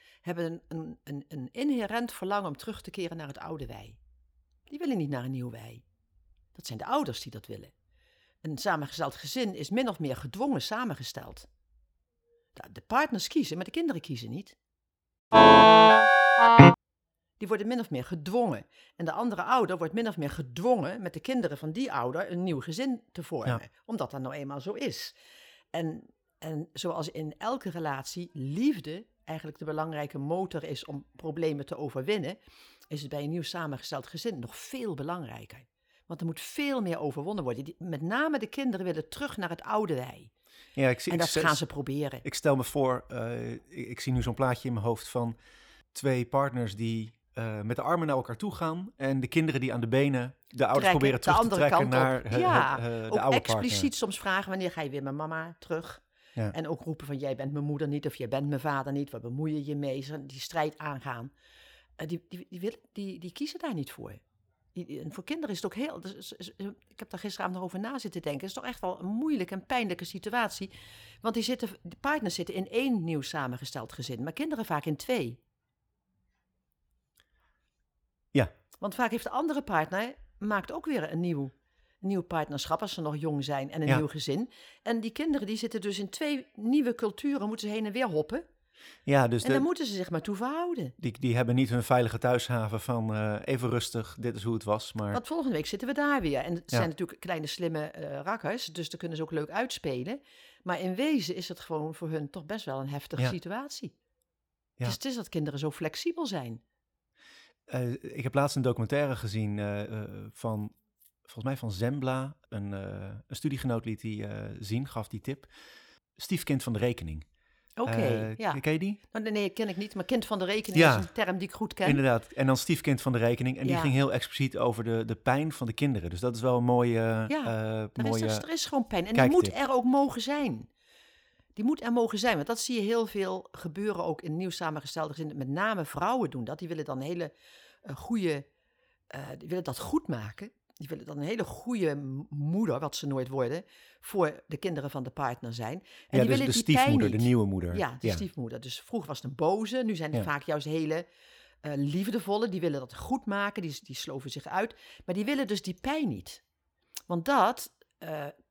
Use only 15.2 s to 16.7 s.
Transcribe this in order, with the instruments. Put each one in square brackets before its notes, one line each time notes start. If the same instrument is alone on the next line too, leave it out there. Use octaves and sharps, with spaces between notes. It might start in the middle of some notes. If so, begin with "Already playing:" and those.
[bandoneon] F2 C#3 E4 [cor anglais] A3
[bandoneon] E3
C#5 F#5 G5
[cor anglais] A#3
[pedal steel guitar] C#3 F3 [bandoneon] B4 D6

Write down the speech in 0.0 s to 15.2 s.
hebben een, een, een inherent verlangen om terug te keren naar het oude wij. Die willen niet naar een nieuw wij. Dat zijn de ouders die dat willen. Een samengesteld gezin is min of meer gedwongen samengesteld. De partners kiezen, maar de kinderen kiezen niet.